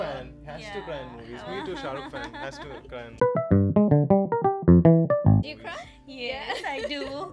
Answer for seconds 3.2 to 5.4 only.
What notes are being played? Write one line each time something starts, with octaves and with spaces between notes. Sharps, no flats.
B4
E5
G2
G#3
D3
G3
A#4
G4
F2
E3
D5
G#1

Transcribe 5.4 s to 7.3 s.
Do you cry? Yes, I do.